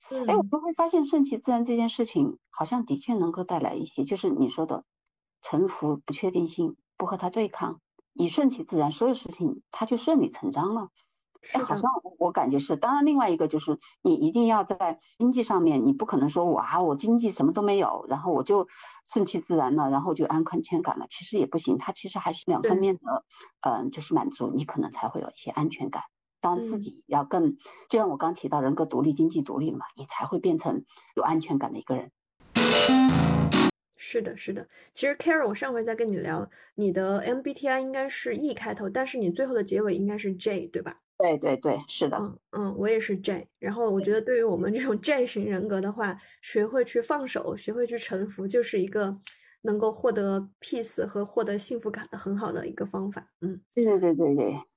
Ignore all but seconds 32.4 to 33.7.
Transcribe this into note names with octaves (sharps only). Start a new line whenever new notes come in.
A#3 F4 G#4 A4 B4
A4 B4 D5 E5 F5
C4
E2 C#3
F#3 G3 A#3 C#4 D#4 F#4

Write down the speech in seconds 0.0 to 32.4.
哎，我就会发现顺其自然这件事情，好像的确能够带来一些，就是你说的沉浮、不确定性，不和他对抗，你顺其自然，所有事情它就顺理成章了。哎，好像我感觉是。当然，另外一个就是你一定要在经济上面，你不可能说哇，我经济什么都没有，然后我就顺其自然了，然后就安全感了。其实也不行，它其实还是两方面的，嗯，就是满足你可能才会有一些安全感。当自己要更，就像我刚提到人格独立、经济独立了嘛，你才会变成有安全感的一个人。